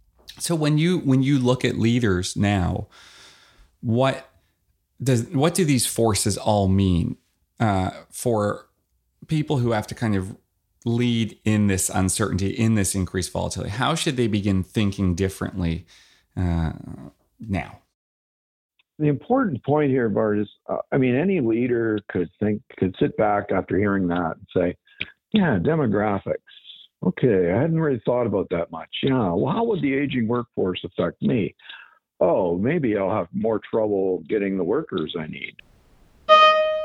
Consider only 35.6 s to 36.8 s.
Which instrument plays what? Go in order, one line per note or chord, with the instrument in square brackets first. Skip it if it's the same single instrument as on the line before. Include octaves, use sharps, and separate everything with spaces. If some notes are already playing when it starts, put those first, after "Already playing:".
[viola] D#5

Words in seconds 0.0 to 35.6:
So when you when you look at leaders now, what does what do these forces all mean uh, for people who have to kind of lead in this uncertainty, in this increased volatility? How should they begin thinking differently uh, now? The important point here, Bart, is uh, I mean, any leader could think, could sit back after hearing that and say, yeah, demographics, okay, I hadn't really thought about that much. Yeah, well, how would the aging workforce affect me? Oh, maybe I'll have more trouble getting the workers I need.